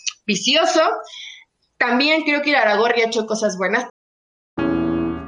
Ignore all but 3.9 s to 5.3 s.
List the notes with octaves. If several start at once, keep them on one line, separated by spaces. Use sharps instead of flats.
D#1 E2 C#4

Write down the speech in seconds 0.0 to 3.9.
vicioso. También creo que Aragorri ha hecho cosas buenas.